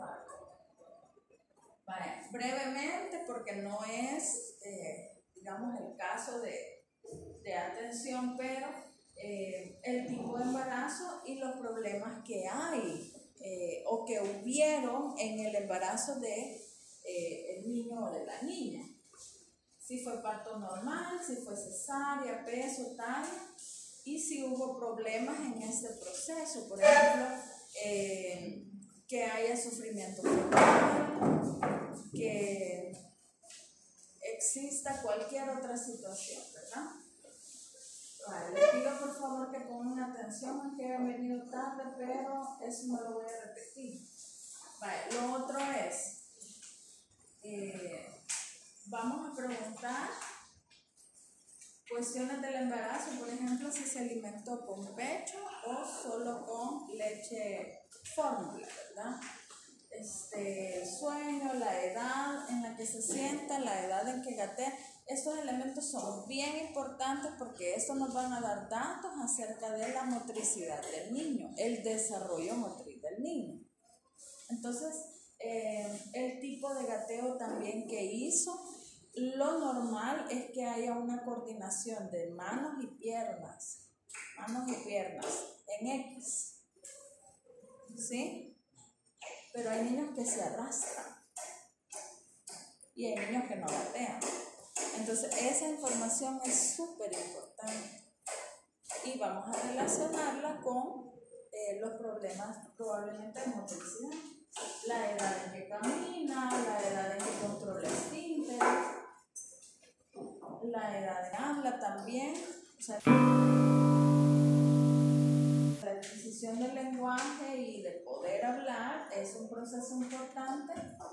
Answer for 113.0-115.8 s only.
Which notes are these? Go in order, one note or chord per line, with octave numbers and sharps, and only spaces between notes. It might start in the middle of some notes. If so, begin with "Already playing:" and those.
D3 B3 C5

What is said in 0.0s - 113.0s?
parte. brevemente, porque no es, eh, digamos, el caso de, de atención, pero eh, el tipo de embarazo y los problemas que hay eh, o que hubieron en el embarazo de el niño o de la niña. Si fue parto normal, si fue cesárea, peso, tal y si hubo problemas en este proceso, por ejemplo, eh, que haya sufrimiento que exista cualquier otra situación, ¿verdad? Vale, les pido por favor que pongan atención, aunque he venido tarde, pero eso no lo voy a repetir. Vale, lo otro es, eh, vamos a preguntar Cuestiones del embarazo, por ejemplo, si se alimentó con pecho o solo con leche fórmula, ¿verdad? Este, sueño, la edad en la que se sienta, la edad en que gatea. Estos elementos son bien importantes porque estos nos van a dar datos acerca de la motricidad del niño, el desarrollo motriz del niño. Entonces, eh, el tipo de gateo también que hizo lo normal es que haya una coordinación de manos y piernas, manos y piernas en X. ¿Sí? Pero hay niños que se arrastran y hay niños que no gatean. Entonces, esa información es súper importante y vamos a relacionarla con eh, los problemas probablemente de motricidad. La edad en que camina, la edad en que controla esfínteres la edad de habla también, o sea,